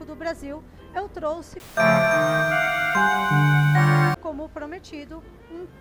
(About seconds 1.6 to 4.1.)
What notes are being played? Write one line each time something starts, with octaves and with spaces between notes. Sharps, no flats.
C#3 F3 A3 E5 D6 G6 D7
D#3 D#4 G6
F5 F#5
G3 F#5 G#5 C6 G6
D3
G3 F4 C#5 F#5 A#6 C#7